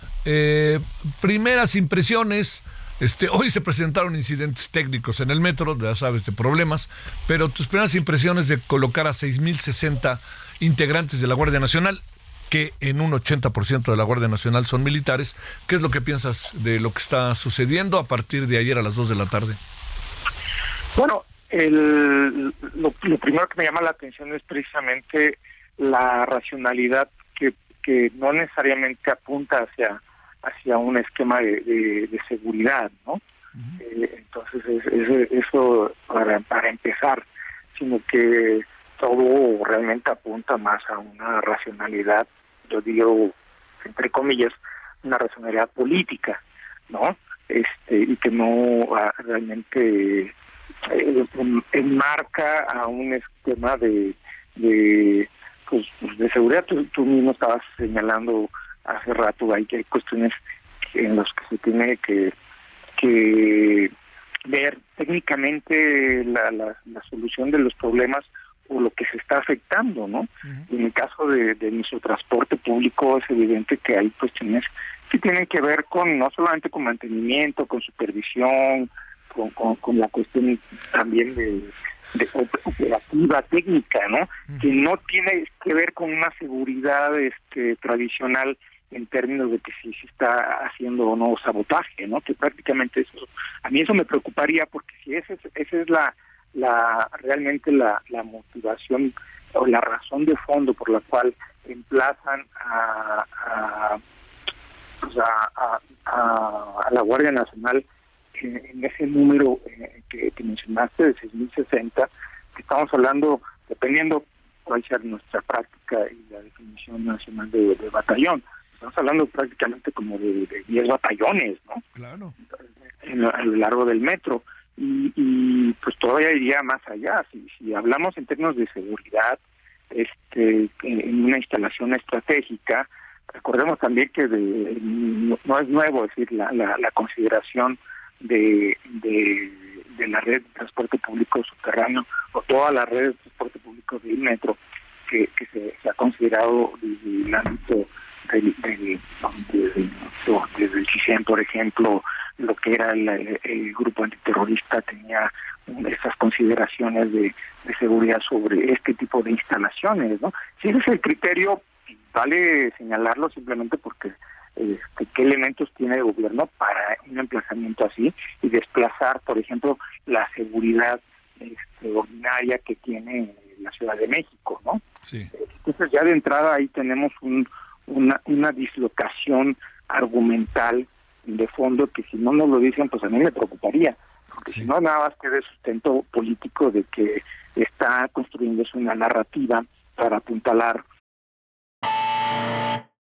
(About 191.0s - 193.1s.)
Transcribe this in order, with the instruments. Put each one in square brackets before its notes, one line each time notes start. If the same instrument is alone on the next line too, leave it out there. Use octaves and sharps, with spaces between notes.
[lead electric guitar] A#2 A4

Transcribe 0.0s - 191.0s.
eh, primeras impresiones. Este, hoy se presentaron incidentes técnicos en el metro, ya sabes, de problemas, pero tus primeras impresiones de colocar a 6.060 integrantes de la Guardia Nacional, que en un 80% de la Guardia Nacional son militares, ¿qué es lo que piensas de lo que está sucediendo a partir de ayer a las 2 de la tarde? Bueno, lo, primero que me llama la atención es precisamente la racionalidad que, que no necesariamente apunta hacia hacia un esquema de, de, seguridad, ¿no? Eh, entonces es, eso para, para empezar, sino que todo realmente apunta más a una racionalidad, yo digo entre comillas, una racionalidad política, ¿no? Este y que no ah, realmente eh, enmarca a un esquema de, de, pues, pues de seguridad. Tú, mismo estabas señalando hace rato ahí que hay cuestiones en las que se tiene que, que ver técnicamente la, la, la solución de los problemas o lo que se está afectando, ¿no? En el caso de, de nuestro transporte público es evidente que hay cuestiones que tienen que ver con no solamente con mantenimiento, con supervisión, con, con, la cuestión también de, de operativa técnica, ¿no? Que no tiene que ver con una seguridad este tradicional en términos de que si se está haciendo o no sabotaje, ¿no? Que prácticamente eso, a mí eso me preocuparía porque si esa es, esa es la, la realmente la, motivación o la razón de fondo por la cual emplazan a, a, pues a, a, la Guardia Nacional en, ese número eh, que, que, mencionaste de 6.060, que estamos hablando, dependiendo cuál sea nuestra práctica y la definición nacional de batallón, estamos hablando prácticamente como de, 10 batallones, ¿no? Claro. a lo largo del metro. Y, y, pues todavía iría más allá. Si, si hablamos en términos de seguridad, este, en una instalación estratégica, recordemos también que de, no, es nuevo, decir, la, la, la consideración de, de, de, la red de transporte público subterráneo o toda la red de transporte público del metro que, que se, se ha considerado desde el ámbito del, del, desde el CISEN, por ejemplo, lo que era el, grupo antiterrorista tenía esas consideraciones de, seguridad sobre este tipo de instalaciones, ¿no? Si ese es el criterio, vale señalarlo simplemente porque este, qué elementos tiene el gobierno para un emplazamiento así y desplazar, por ejemplo, la seguridad este, ordinaria que tiene la Ciudad de México, ¿no? Sí. Entonces ya de entrada ahí tenemos un, una, una dislocación argumental de fondo que si no nos lo dicen, pues a mí me preocuparía. Porque si no, nada más queda sustento político de que está construyéndose una narrativa para apuntalar